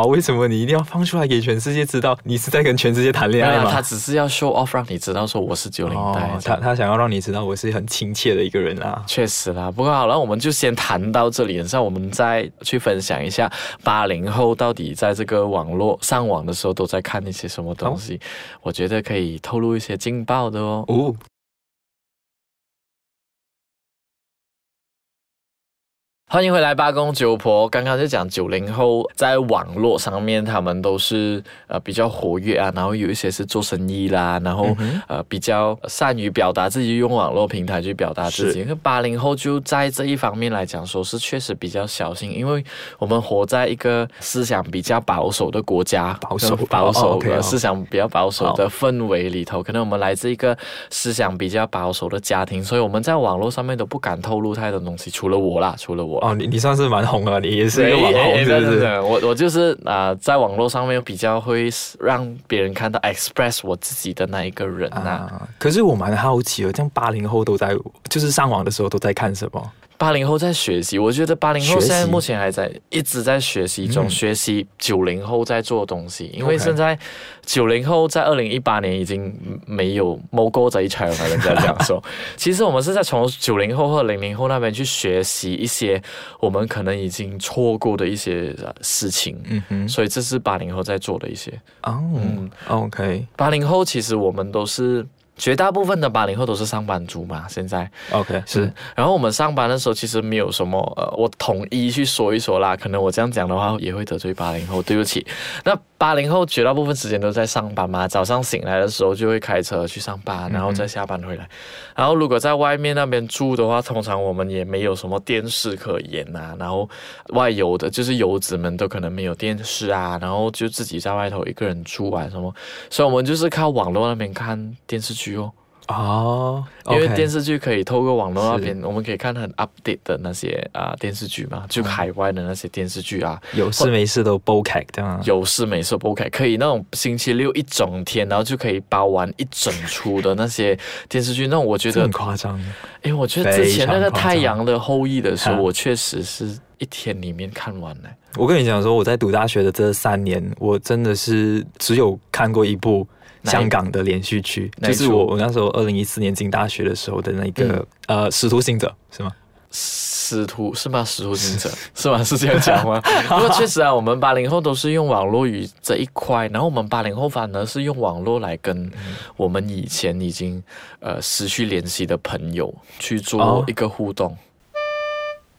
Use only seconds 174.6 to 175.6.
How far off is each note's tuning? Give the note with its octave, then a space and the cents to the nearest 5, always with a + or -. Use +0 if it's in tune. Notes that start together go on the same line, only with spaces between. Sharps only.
D5 +25